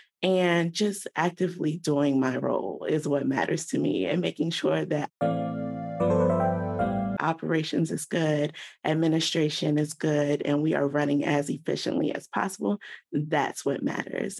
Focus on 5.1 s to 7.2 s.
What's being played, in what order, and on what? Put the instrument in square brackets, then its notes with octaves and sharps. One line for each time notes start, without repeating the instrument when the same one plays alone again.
[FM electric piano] A2 E3 A3 C4 D5 F5
G2 F3 B3 B4 D5
A4 C5
B4 D5
C5 E5
E5 G5
A1 A2 G3 B3 D5 F5